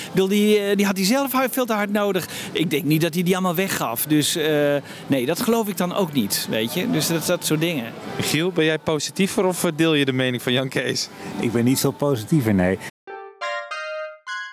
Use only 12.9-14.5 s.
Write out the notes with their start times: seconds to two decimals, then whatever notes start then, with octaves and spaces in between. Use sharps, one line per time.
13.07 G4 A4
13.41 D5 F5 C6 F6 G#6 A#6
13.71 D#5 D#6 F6 G6 C7
14.27 C6 F#6 G#6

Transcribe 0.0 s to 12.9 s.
Ik bedoel, die, eh, die had hij zelf veel te hard nodig. Ik denk niet dat hij die allemaal weggaf. Dus eh, nee, dat geloof ik dan ook niet, weet je. Dus dat, dat soort dingen. Michiel, ben jij positiever of eh, deel je de mening van Jan Kees? Ik ben niet zo positiever, nee.